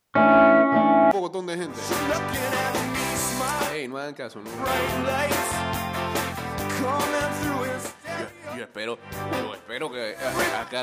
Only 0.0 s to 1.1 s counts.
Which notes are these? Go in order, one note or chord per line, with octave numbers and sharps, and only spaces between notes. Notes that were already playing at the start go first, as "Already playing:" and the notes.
E3 A3 C#4 D4
E3 A3 D4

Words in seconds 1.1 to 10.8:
pocotón de gente. Ey, no hagan caso, ¿no? Yo, espero, yo espero que acá